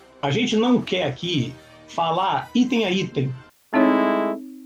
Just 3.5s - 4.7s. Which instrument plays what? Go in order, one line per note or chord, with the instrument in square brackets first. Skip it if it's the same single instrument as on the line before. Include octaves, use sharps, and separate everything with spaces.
[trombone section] G#3 A3 E4 [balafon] C4 D#4 C#5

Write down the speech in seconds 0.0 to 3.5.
A gente não quer aqui falar item a item,